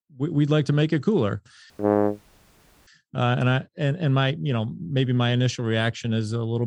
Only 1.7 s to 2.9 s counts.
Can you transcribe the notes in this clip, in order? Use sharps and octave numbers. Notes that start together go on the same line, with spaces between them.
G#2